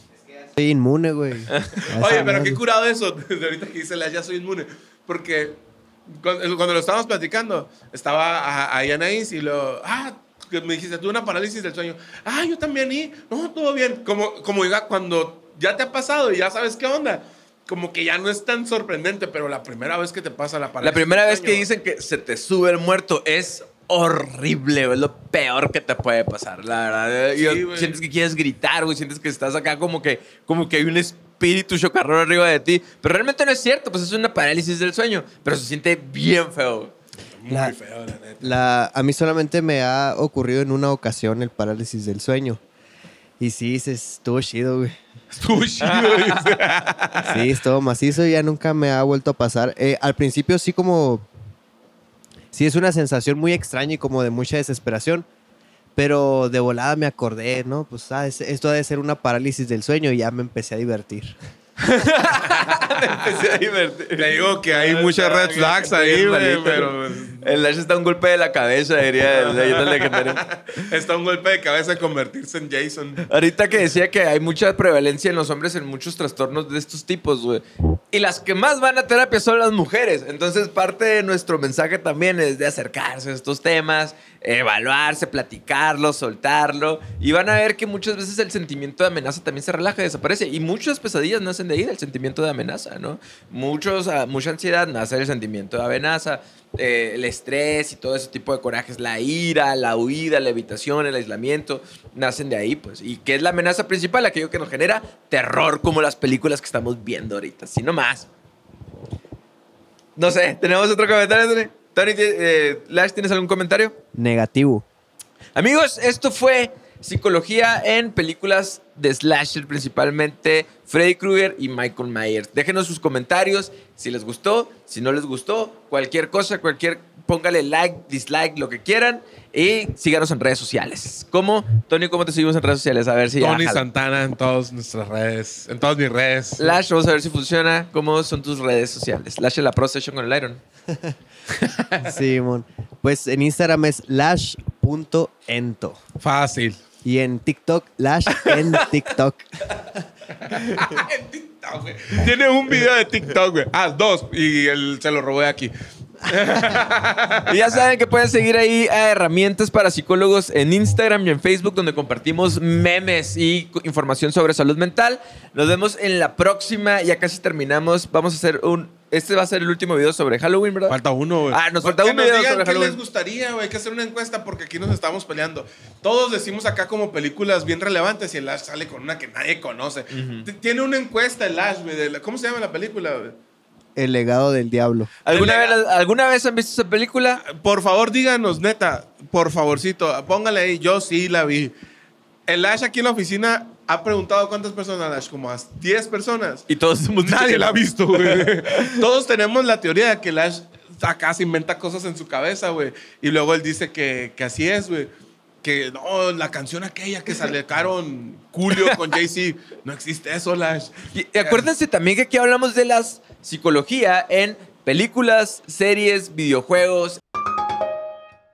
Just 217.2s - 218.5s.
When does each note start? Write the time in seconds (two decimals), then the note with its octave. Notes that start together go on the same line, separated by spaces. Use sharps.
217.35 D6
217.46 D#6
217.58 G#5
217.69 G#5
217.81 D#5